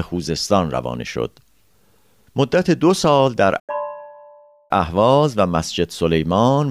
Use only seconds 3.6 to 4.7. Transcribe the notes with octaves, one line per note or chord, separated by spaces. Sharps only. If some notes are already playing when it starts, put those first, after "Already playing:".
D5 A5 B5 C6